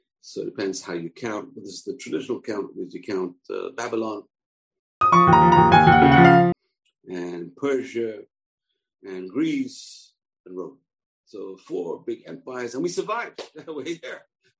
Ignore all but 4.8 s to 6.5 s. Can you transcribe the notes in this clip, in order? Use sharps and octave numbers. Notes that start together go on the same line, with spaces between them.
D#6
F3 C#6
D#2
A#5
F3
D#2 A#5
D#2 G#5
D#2
F#5
C#3
F#5
F3
F5